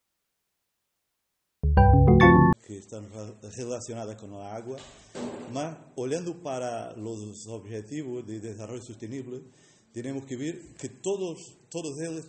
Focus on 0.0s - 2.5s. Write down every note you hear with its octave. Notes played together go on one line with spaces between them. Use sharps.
D2
C2 G2 B4 G5
C#3
F3 A3 F#4
F3 C4 F4 A5 C#6 A6
D3 F3